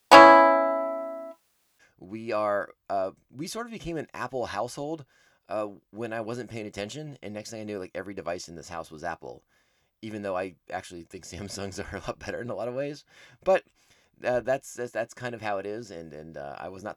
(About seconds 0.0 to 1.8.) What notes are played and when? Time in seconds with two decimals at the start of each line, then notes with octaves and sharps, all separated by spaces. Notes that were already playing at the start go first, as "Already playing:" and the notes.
0.11 B3 C#4 E4